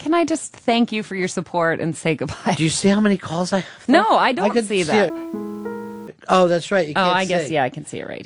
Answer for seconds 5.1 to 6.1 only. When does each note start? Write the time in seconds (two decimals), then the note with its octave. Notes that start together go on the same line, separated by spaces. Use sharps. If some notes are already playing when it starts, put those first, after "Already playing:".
Already playing: E4
5.33 G#3
5.65 A#4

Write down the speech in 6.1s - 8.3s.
it. Oh, that's right. You oh, I guess see. yeah, I can see it right.